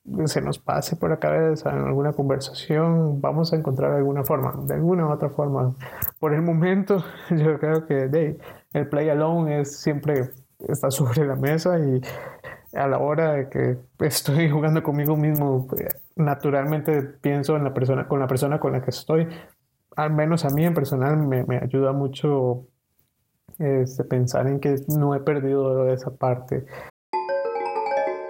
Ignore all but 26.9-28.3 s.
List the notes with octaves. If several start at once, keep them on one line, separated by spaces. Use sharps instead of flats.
F#4 A5
C#5
A#4
G#5
F#4
A#5
A4 A5
G#5
C#5
D#5
F#4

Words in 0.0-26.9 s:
se nos pase por la cabeza en alguna conversación, vamos a encontrar alguna forma, de alguna u otra forma. Por el momento, yo creo que el play alone es siempre está sobre la mesa y a la hora de que estoy jugando conmigo mismo, naturalmente pienso en la persona, con la persona con la que estoy. Al menos a mí en personal me, me ayuda mucho este, pensar en que no he perdido esa parte